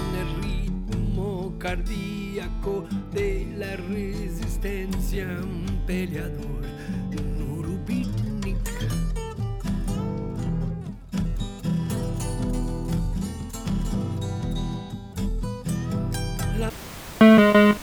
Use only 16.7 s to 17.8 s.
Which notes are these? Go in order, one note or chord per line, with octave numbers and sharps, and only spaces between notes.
A3
G#3
G#3